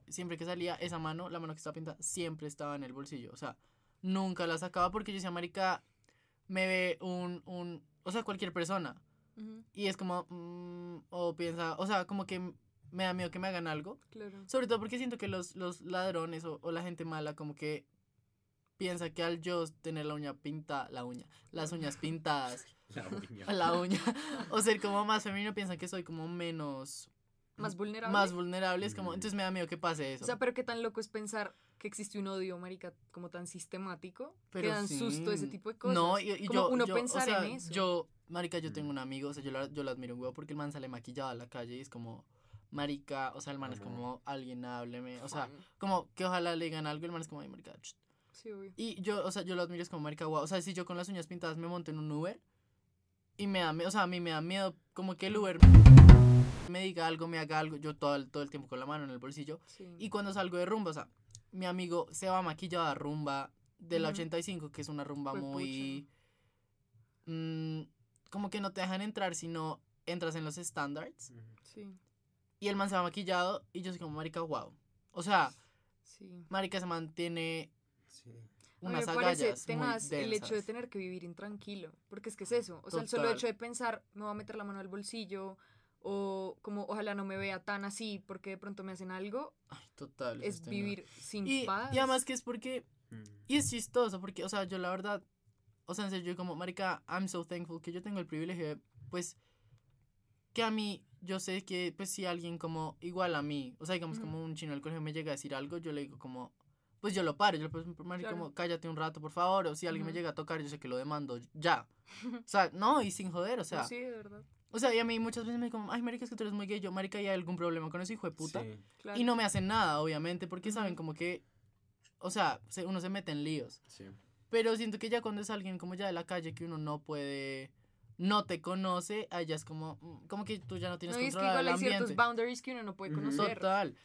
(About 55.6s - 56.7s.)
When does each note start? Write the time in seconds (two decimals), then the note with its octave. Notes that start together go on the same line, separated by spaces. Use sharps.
55.63 F2
55.74 A2
55.86 C3
55.97 F2
56.09 B2